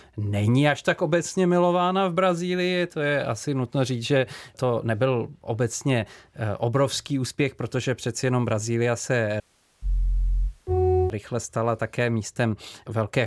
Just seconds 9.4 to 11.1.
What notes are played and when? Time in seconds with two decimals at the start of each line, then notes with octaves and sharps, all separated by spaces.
9.82 F1
10.68 F2 F#4